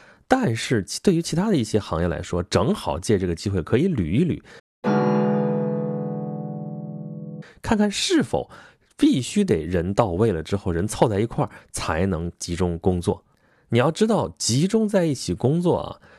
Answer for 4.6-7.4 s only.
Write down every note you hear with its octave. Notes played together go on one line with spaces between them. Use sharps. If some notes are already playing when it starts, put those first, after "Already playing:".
B2 D3 E3 G#3 D#4 F6